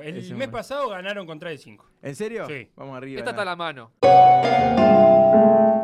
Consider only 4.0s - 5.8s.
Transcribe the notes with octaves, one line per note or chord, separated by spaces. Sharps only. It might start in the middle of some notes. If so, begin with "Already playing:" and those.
C3 B4 C#5 F#5
A#3 B3 F5
D#2 C5
G2 G#3 F4 E5 G5
G#3 A3